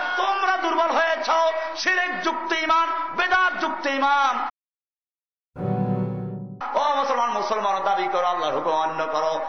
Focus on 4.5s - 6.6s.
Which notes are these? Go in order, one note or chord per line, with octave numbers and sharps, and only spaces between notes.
A#2 D3 D#3 F#3 G3 B3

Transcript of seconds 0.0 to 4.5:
তোমরা দুর্বল হয়েছ সিরেক যুক্ত ইমান, বেদাত যুক্ত ইমান।